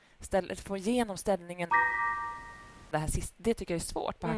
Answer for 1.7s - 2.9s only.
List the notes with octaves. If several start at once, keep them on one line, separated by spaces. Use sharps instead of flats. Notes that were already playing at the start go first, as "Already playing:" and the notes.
A#5 D6 G6 A#6 B6